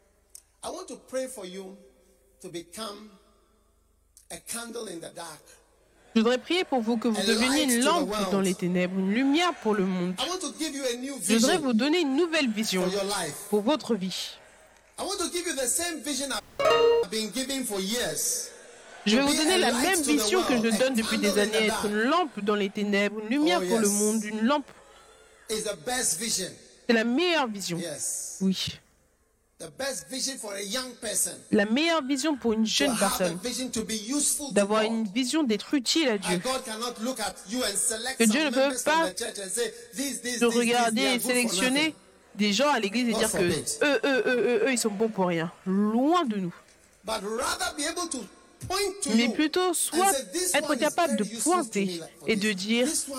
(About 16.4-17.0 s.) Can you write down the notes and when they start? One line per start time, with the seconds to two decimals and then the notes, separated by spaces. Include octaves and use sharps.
16.59 C#5
16.65 D#5
16.70 A#4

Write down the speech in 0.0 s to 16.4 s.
I want to pray for you to become a candle in the dark. Je voudrais prier pour vous que vous deveniez une lampe dans les ténèbres, une lumière pour le monde. Je voudrais vous donner une nouvelle vision pour votre vie.